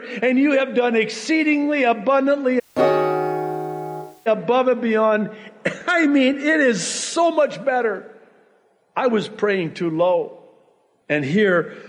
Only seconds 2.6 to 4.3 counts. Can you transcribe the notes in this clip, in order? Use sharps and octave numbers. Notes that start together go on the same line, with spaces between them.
D#3 C#4 F#4 G#4